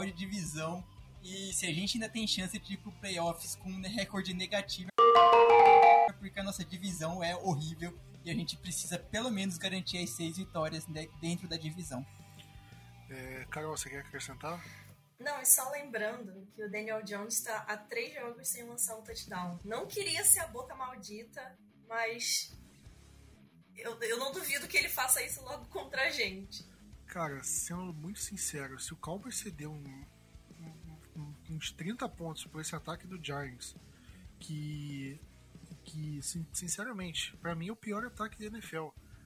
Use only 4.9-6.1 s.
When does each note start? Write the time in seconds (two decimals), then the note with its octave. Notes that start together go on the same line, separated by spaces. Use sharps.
4.98 A#4 D6
5.15 F5 C6
5.32 A#4 A#5
5.49 A#4 G#5
5.59 G5
5.66 A#4 G#5
5.82 F5 G#5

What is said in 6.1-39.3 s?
é porque a nossa divisão é horrível e a gente precisa pelo menos garantir as seis vitórias dentro da divisão. É, Carol, você quer acrescentar? Não, e só lembrando que o Daniel Jones está há três jogos sem lançar um touchdown. Não queria ser a boca maldita, mas eu, eu não duvido que ele faça isso logo contra a gente. Cara, sendo muito sincero, se o Cowboys cedeu um, um, uns 30 pontos por esse ataque do Giants, que, que sinceramente, para mim é o pior ataque da NFL.